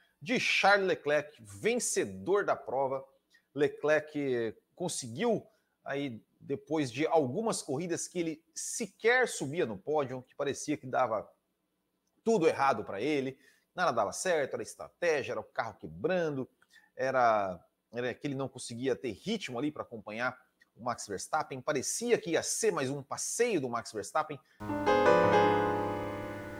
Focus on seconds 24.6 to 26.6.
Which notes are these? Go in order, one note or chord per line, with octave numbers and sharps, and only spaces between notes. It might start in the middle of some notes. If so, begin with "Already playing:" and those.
Already playing: G#2
D4
B3 G#4 C5
F3 B4 D5
G#2
G#4 C5
D4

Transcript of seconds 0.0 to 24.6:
de Charles Leclerc, vencedor da prova. Leclerc conseguiu aí depois de algumas corridas que ele sequer subia no pódio, que parecia que dava tudo errado para ele, nada dava certo, era estratégia, era o carro quebrando, era né, que ele não conseguia ter ritmo ali para acompanhar o Max Verstappen. Parecia que ia ser mais um passeio do Max Verstappen,